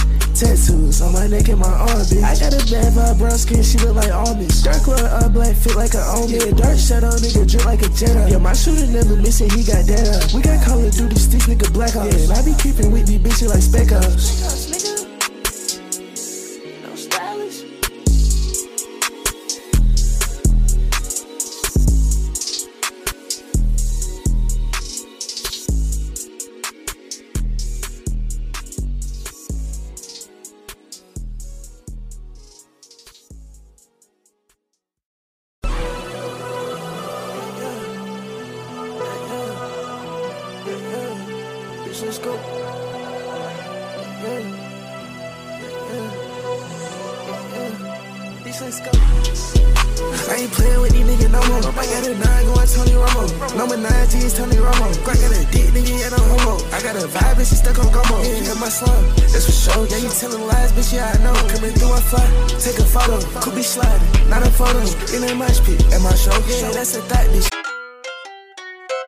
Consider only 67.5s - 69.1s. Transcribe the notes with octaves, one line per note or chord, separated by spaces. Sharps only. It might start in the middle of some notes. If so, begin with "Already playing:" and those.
E4 G#4 D5 F5
B3 G4 F6
C5 F5
G4
F#4
C5 E5 F#5